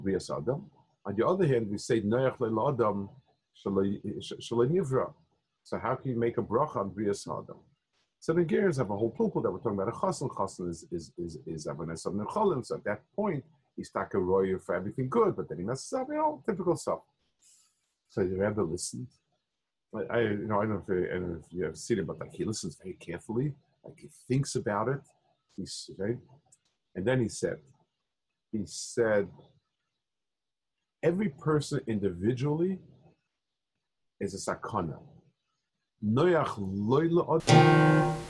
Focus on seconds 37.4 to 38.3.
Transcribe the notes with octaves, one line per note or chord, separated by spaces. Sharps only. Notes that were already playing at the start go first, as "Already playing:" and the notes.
E2 C3 D#3 F3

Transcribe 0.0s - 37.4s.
brias adam. On the other hand, we say noach le'ladam nivra. So how can you make a bracha on brias adam? So the Gears have a whole pulpul that we're talking about. A chassan chassan is is is is avanes of. So at that point, he's taka royer for everything good, but then he messes up. You know, typical stuff. So the Rebbe listened. I, I you know I don't know if you have seen it, but like he listens very carefully. Like he thinks about it. He's right, and then he said, he said, every person individually is a sakana. Noyach loyla